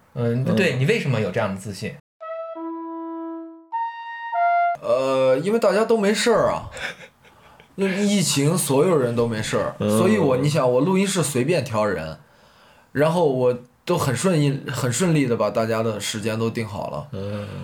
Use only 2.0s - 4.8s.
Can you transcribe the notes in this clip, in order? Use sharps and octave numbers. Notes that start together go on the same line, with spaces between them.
E5
E4
A#5
F5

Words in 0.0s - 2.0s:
嗯，对你为什么有这样的自信？